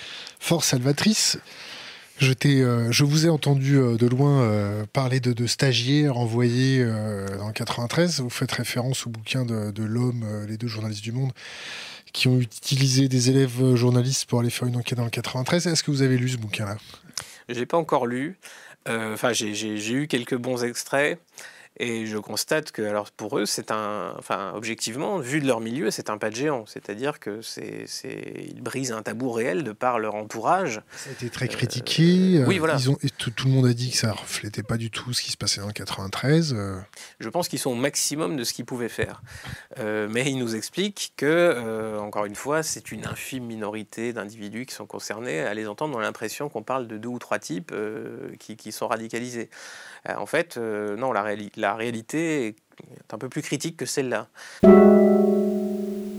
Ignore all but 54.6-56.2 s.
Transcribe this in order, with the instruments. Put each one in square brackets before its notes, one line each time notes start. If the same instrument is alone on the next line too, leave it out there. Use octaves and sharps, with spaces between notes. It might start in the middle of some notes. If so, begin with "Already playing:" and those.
[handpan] G3 G#3 F#4 E5